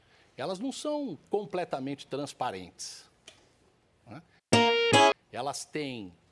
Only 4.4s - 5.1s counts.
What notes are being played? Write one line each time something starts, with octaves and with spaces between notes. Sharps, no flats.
A#3 A#4
C#4 E4 G#4